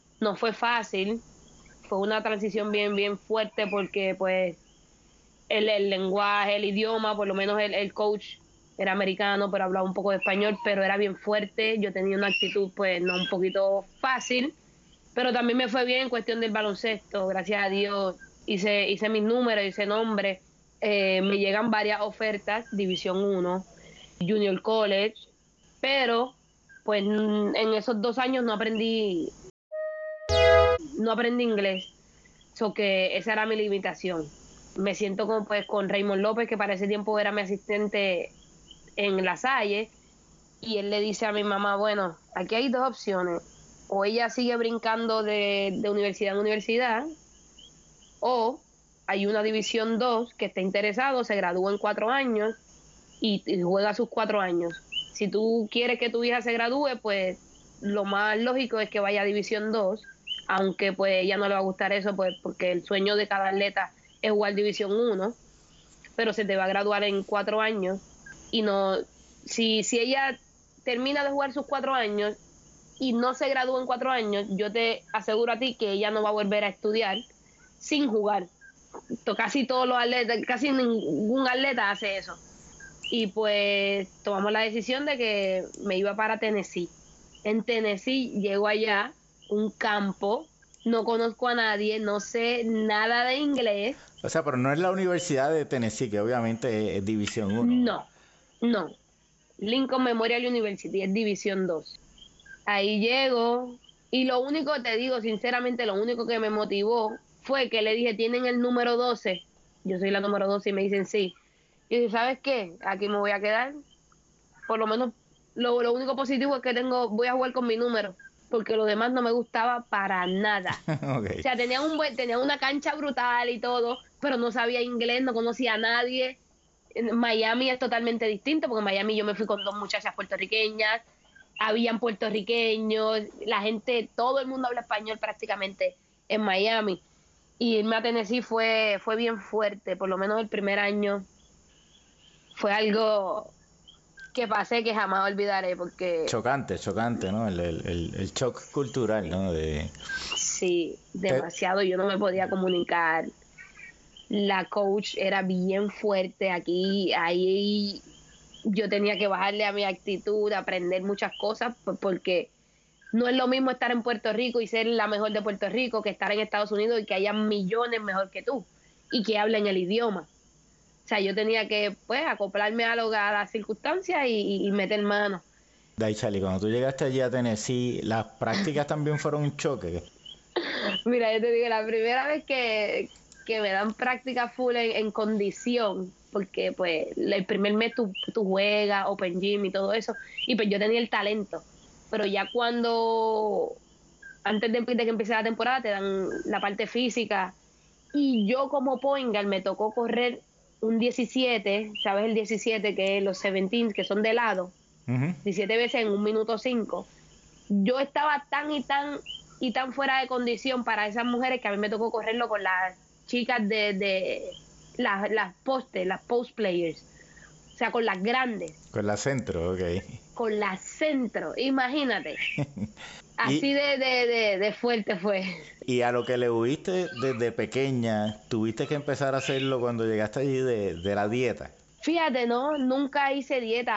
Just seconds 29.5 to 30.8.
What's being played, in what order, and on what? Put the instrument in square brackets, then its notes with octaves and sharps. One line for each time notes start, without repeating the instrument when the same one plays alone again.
[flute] D#5
[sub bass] E2 [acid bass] G#4 [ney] B4 [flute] E5